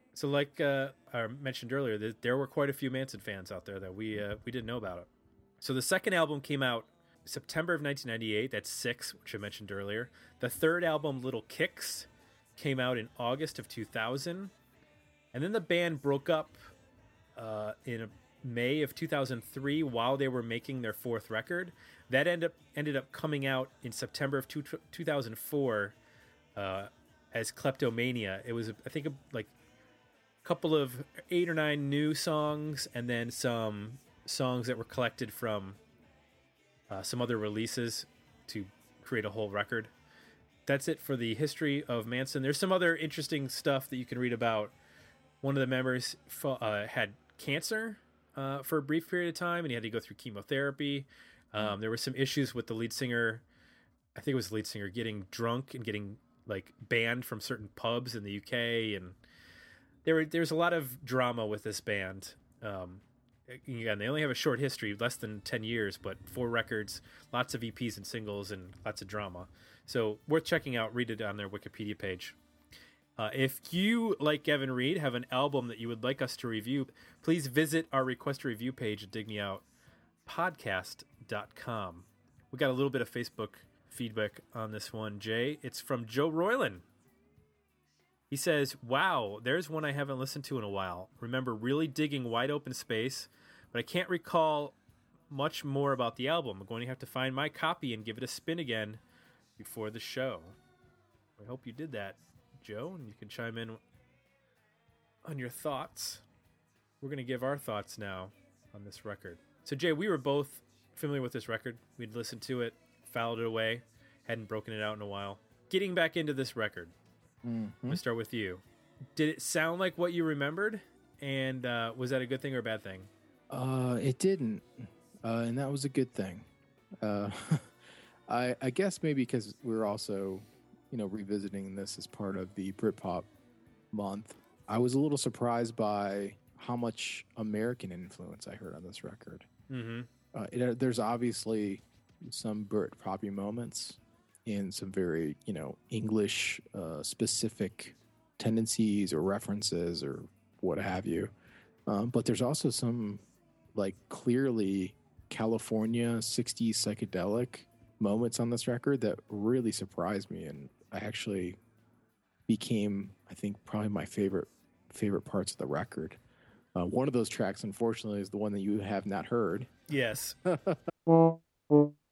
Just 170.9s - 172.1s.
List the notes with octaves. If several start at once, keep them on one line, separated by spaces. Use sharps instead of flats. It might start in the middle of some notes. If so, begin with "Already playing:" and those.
E3
D3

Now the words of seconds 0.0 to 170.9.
So, like uh, I mentioned earlier, th- there were quite a few Mansun fans out there that we uh, we didn't know about it. So the second album came out September of 1998. That's six, which I mentioned earlier. The third album, Little Kicks, came out in August of 2000, and then the band broke up uh, in May of 2003 while they were making their fourth record. That ended up ended up coming out in September of two, 2004 uh, as Kleptomania. It was, I think, like a couple of eight or nine new songs and then some songs that were collected from uh, some other releases to create a whole record. That's it for the history of Mansun. There's some other interesting stuff that you can read about. One of the members uh, had cancer uh, for a brief period of time, and he had to go through chemotherapy. Um, there were some issues with the lead singer. I think it was the lead singer getting drunk and getting like banned from certain pubs in the UK, and there were a lot of drama with this band. Um, again, they only have a short history, less than ten years, but four records, lots of EPs and singles, and lots of drama. So worth checking out. Read it on their Wikipedia page. Uh, if you, like Gavin Reed, have an album that you would like us to review, please visit our request a review page at digmeoutpodcast.com. We got a little bit of Facebook feedback on this one, Jay. It's from Joe Royland. He says, Wow, there's one I haven't listened to in a while. Remember really digging Wide Open Space, but I can't recall much more about the album. I'm going to have to find my copy and give it a spin again before the show. I hope you did that, Joe, and you can chime in on your thoughts. We're going to give our thoughts now on this record. So, Jay, we were both familiar with this record. We'd listened to it, filed it away, hadn't broken it out in a while. Getting back into this record, I'm going to start with you. Did it sound like what you remembered? And uh, was that a good thing or a bad thing? Uh, it didn't, uh, and that was a good thing. Uh, I I guess maybe because we're also, you know, revisiting this as part of the Britpop month. I was a little surprised by how much American influence I heard on this record. Mm-hmm. Uh, it, there's obviously some Brit poppy moments and some very you know English uh, specific tendencies or references or what have you. Um, but there's also some like clearly California 60s psychedelic moments on this record that really surprised me and I actually became I think probably my favorite favorite parts of the record. Uh, one of those tracks, unfortunately, is the one that you have not heard, Yes.